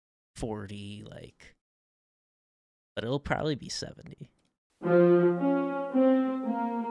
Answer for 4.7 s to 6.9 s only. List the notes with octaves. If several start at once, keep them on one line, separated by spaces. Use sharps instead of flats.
F3
C#4
C4
A#3